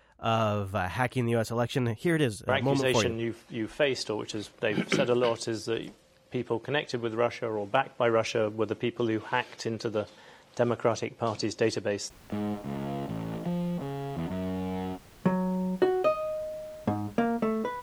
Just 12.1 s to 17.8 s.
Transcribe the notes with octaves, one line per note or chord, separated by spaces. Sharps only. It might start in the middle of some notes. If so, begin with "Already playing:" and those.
G#2
C#2
A1
F3
C#3
E2
F#2
F#3
F#4
D#5
G#2
A#3
A3
B4